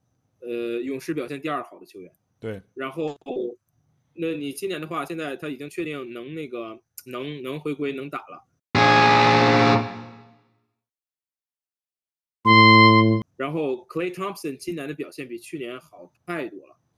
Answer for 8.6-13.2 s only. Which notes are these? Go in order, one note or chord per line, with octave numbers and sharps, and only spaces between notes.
A#2 G#4
A2 C6